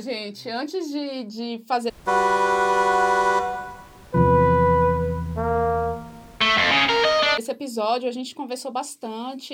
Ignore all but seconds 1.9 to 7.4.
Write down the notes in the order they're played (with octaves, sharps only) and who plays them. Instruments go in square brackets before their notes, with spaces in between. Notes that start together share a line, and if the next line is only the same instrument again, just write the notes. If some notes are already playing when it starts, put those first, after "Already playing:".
[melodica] G3 F#4 B4
[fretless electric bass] E2 C3 F3 [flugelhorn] B4
[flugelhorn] A#3
[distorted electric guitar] A3
F2
C#3
A#4
D#5
D4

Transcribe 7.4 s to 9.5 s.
esse episódio, a gente conversou bastante